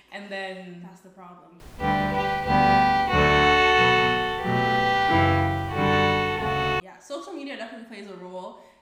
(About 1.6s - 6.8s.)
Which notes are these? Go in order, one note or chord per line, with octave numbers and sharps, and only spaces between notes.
D2 D3 G3 G4 B4
G4 B4
D2 D3 G3 B3 G4 B4
D2 D3 F#3 A3 F#4 A4
B2 F#3 B3
B2 F#3 A3 G4 B4
F#2 C#3 E3
F#2 D3 G3 F#4 A4
D2 C#3 F#3 F#4 A4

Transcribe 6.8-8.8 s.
Yeah, social media definitely plays a role